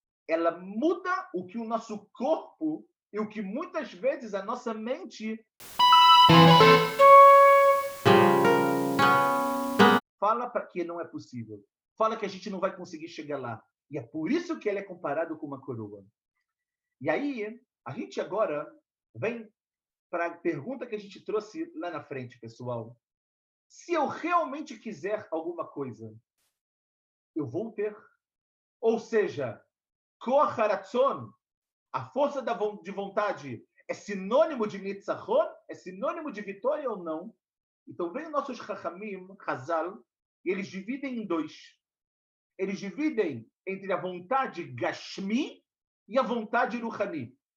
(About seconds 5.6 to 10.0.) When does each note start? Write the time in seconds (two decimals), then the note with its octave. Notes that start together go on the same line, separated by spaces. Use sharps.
5.80 B5
5.92 E6
6.29 E3 F3 C4
6.47 C#5 B5
6.60 C4 A4 C#5
6.99 C#5
8.06 C#3 F3 G3
8.45 A#4
8.99 B3 C#4
9.79 G#3 A#3 B3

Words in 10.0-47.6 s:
fala para que não é possível. Fala que a gente não vai conseguir chegar lá. E é por isso que ele é comparado com uma coroa. E aí, a gente agora vem para a pergunta que a gente trouxe lá na frente, pessoal. Se eu realmente quiser alguma coisa, eu vou ter. Ou seja, Koharatzon, a força de vontade, é sinônimo de Nitzachon? É sinônimo de vitória ou não? Então, vem nossos Chachamim, Hazal, e eles dividem em dois. Eles dividem entre a vontade Gashmi e a vontade Ruhani.